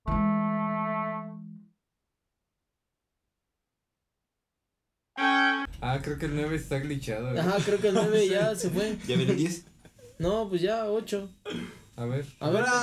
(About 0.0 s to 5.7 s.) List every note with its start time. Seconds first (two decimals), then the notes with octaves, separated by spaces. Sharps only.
0.07 E3 G#3 A3
5.17 C#4 A4 G5